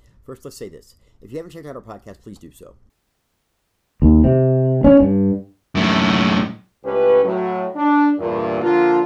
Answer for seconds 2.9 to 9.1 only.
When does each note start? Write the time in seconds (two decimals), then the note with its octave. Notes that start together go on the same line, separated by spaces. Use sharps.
4.02 D#2
4.24 C3
4.84 C#4
5.01 G2
5.75 F#2 A2
6.84 C#2 A2 C#4 G4 B4
7.23 A2 F#3
7.75 D4
8.18 E2 G2 A#2
8.61 D3 F3 A#3 D4 F4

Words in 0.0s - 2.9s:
First, let's say this. If you haven't checked out our podcast, please do so.